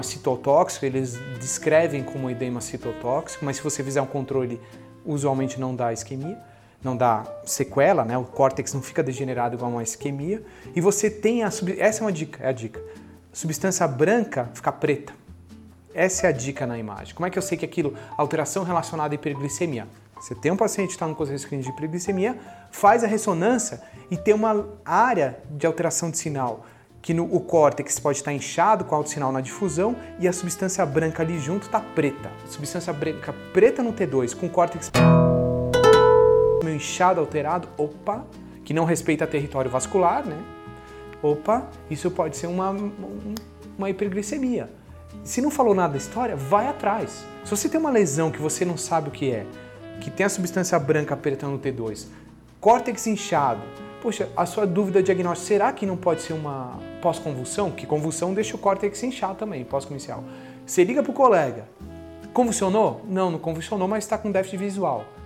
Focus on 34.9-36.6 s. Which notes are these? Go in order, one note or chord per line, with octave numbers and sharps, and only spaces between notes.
E2 B2 D#5
B4
A4
B4